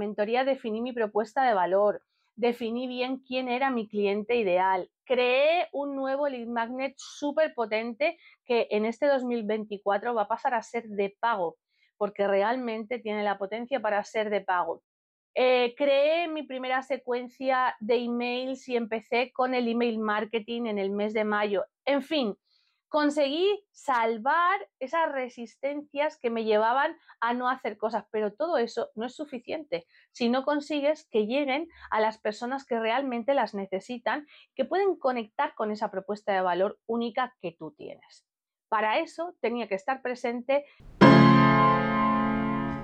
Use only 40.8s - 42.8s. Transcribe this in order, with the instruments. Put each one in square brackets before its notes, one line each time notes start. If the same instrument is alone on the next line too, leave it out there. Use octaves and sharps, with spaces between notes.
[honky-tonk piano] C#3 F3 A3 C5 C6 G#6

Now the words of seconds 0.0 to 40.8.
mentoría definí mi propuesta de valor, definí bien quién era mi cliente ideal, creé un nuevo lead magnet súper potente que en este 2024 va a pasar a ser de pago, porque realmente tiene la potencia para ser de pago. Eh, creé mi primera secuencia de emails y empecé con el email marketing en el mes de mayo. En fin, conseguí salvar esas resistencias que me llevaban a no hacer cosas, pero todo eso no es suficiente si no consigues que lleguen a las personas que realmente las necesitan, que pueden conectar con esa propuesta de valor única que tú tienes. Para eso tenía que estar presente